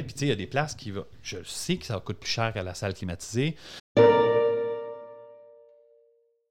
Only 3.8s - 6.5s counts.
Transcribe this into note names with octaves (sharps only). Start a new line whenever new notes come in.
A#4 D5